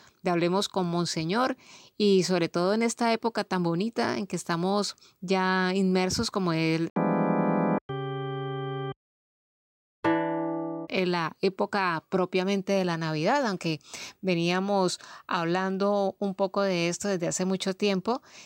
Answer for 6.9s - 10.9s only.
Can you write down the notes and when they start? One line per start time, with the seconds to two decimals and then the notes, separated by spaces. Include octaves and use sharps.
6.96 E3 F3 G3 G#3 B3 D4
7.89 C#3 G4
10.04 E3 D4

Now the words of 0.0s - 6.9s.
de Hablemos con Monseñor y sobre todo en esta época tan bonita en que estamos ya inmersos como en,